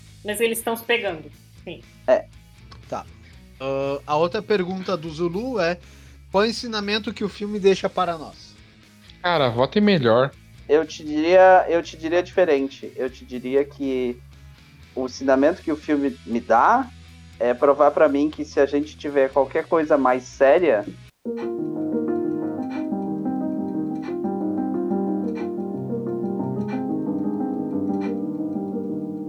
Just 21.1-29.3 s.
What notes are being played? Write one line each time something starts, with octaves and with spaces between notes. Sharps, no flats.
A#3
F4
D#3
G#2
A#3
F4
D#3
G#2
C4
D#4
G3
D#3
C4
D#4
G3
D#3
C4
F4
G3
G#2
C4
F4
G3
G#2
A#3
F4
G3
C3
A#3
F4
G3
C3
G#3
C4
D#3
G2
G#3
C4
D#3
G2
G3
A#3
D#3
G#2
G3
A#3
D#3